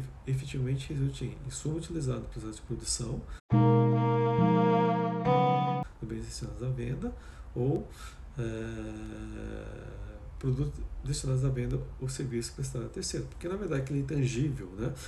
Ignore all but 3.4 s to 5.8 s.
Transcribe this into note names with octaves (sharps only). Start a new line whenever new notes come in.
B2 G#3 A#3 D#4 A#4
A#3
F3 G#3 D#4
C#3 F#3 B3 C#4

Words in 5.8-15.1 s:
do bens destinados à venda ou é, produto destinados à venda ou serviço prestado a terceiro. Porque na verdade aquele intangível, né?